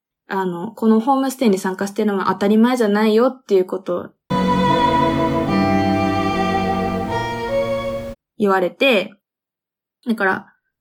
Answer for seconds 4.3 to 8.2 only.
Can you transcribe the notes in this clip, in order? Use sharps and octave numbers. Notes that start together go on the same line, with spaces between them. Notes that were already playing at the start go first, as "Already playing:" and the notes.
Already playing: E2 C#3 F#3 A#3 B4
E2 C#3 E3 A#3
G2 E3 G3 G4
F#2 E3 A#3
A#2 A#3 A#4
C#5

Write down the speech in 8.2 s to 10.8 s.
言われて、だから、